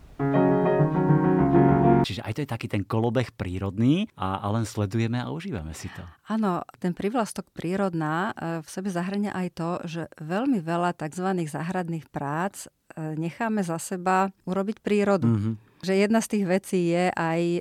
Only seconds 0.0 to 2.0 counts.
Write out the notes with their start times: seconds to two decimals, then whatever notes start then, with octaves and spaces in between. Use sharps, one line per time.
0.19 C#3
0.34 F#3 C#4 G#4 D#5
0.49 C#3
0.64 F#3 C#4 G#4 D#5
0.79 D#3
0.94 F#3 C#4
1.09 D#3
1.23 F#3 C#4
1.38 C#2
1.53 C#3 F#3 A#3 F4
1.69 C#2
1.83 C#3 F#3 A#3 F4